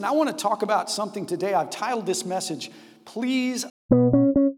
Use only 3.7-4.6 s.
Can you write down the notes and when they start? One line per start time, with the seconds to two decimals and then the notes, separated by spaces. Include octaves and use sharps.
3.91 B2 B3
4.13 C#4
4.36 C#4